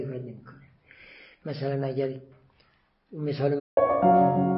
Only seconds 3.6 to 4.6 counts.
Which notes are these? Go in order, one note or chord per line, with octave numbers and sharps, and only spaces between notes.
C#5
D5
F#3 F5
C#3
F#3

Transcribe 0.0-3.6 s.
حکایت نمی‌کنه. مثلا اگر مثال